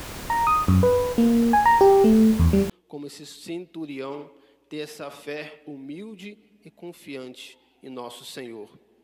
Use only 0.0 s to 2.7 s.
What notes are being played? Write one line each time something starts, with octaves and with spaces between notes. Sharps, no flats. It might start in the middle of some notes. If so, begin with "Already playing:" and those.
A#5
D#6
F#2
B4
A#3
G#5
A#5
G4
A3
E2
G3